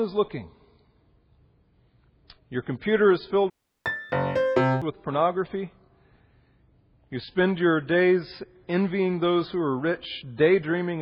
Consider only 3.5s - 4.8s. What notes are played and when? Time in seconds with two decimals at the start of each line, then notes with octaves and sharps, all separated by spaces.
3.86 A6
4.12 F#1
4.35 C5
4.56 C3